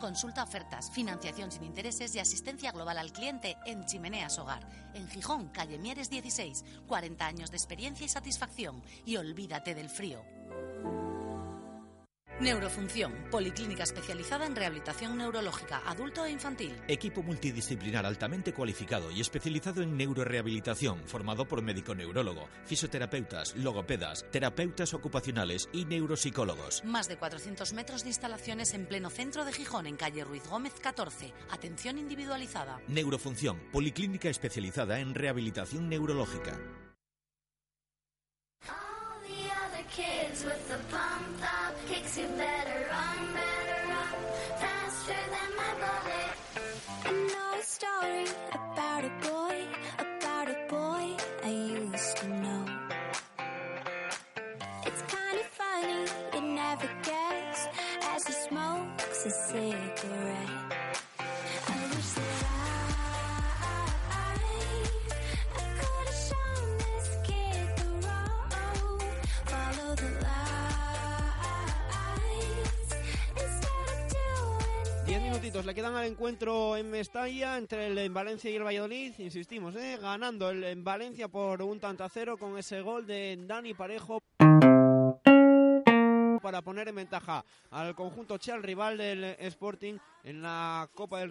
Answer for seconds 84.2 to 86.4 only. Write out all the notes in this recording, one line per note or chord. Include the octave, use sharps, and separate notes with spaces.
D#3
C3
C#4
A#3